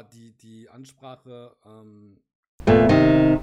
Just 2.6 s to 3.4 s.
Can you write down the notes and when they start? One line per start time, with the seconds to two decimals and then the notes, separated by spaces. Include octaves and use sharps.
2.67 E2 A#2 A3
2.89 C3 D#3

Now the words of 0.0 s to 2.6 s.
die, die Ansprache ähm,